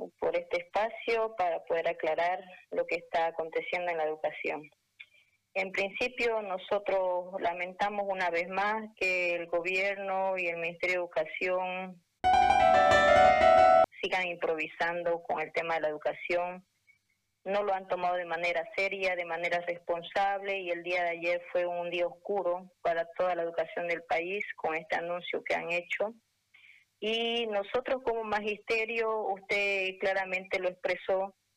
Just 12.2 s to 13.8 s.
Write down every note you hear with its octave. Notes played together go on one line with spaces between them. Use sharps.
F#5
G5
F#5
G5
E5 F#5
D5 E5
D5 E5
D#5 F5
F#5
D#5 F5
E5 F#5
E5 F#5